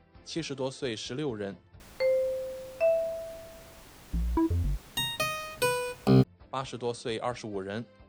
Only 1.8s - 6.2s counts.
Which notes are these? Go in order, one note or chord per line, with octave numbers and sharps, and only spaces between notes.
C5
E5
A#1
E4
F2
G1
A#5
D#5
B4
C2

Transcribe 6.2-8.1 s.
八十多岁二十五人、